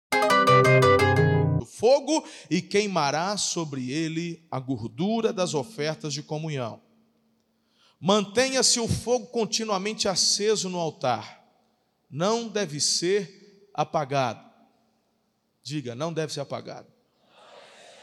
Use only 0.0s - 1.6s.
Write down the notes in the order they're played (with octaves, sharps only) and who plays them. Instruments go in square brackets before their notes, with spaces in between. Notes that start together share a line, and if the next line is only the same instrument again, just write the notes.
[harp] C4 [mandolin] G#4 C5
[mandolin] D#5
[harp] G3 [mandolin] B4 D5
[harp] C3 [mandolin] B4 D5
[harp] C3 [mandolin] C5 D#5
[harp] G2 [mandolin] B4 D5
[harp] G2 [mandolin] G#4 C5
[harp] D#3 [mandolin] G#4
[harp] B3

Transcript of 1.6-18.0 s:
o fogo e queimará sobre ele a gordura das ofertas de comunhão. Mantenha-se o fogo continuamente aceso no altar não deve ser apagado. Diga, não deve ser apagado.